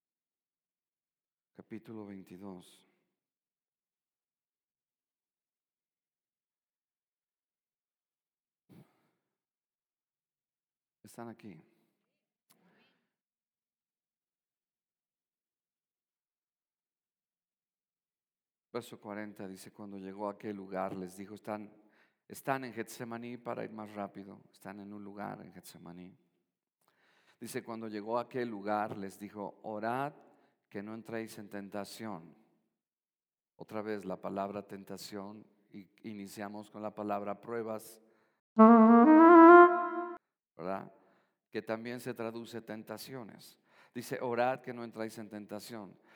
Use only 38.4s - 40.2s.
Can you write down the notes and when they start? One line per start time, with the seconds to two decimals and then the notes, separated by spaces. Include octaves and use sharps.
38.59 A3
38.68 A#3
38.78 A3
38.89 A#3
39.05 D#4
39.20 E4
39.30 F4
39.36 E4
39.50 F4